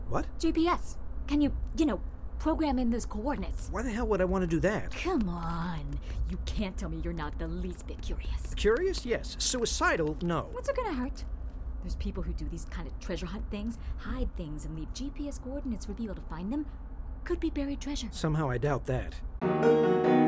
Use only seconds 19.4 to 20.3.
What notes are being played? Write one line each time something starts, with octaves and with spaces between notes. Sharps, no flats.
D#2 D#3 F#3
A#3 A#4
F#3 F#4
D#3 F#3 B3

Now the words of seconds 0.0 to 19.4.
What? GPS. Can you, you know, program in those coordinates? Why the hell would I want to do that? Come on. You can't tell me you're not the least bit curious. Curious? Yes. Suicidal? No. What's it gonna hurt? There's people who do these kind of treasure hunt things, hide things, and leave GPS coordinates for people to find them. Could be buried treasure. Somehow I doubt that.